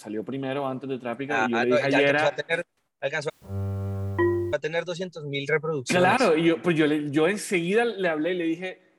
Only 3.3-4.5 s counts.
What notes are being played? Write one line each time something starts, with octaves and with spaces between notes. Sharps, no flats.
G2
F4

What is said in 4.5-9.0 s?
a tener 200 mil reproducciones. Claro, y yo, pues yo, yo enseguida le hablé y le dije,